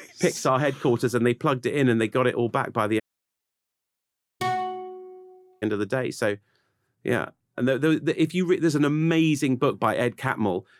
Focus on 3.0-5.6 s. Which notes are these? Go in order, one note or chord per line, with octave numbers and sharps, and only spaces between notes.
F#4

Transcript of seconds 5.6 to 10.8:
end of the day. So, yeah, and the, the, the, if you re- there's an amazing book by Ed Catmull